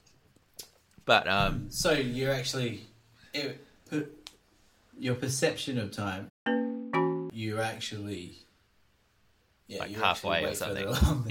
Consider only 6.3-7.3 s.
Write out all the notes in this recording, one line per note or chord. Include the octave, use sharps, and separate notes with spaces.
A#3 C#4 B4
E3 C#4 F#4 G#5 B5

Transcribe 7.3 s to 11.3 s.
You're actually yeah, Like you're halfway or actually further something.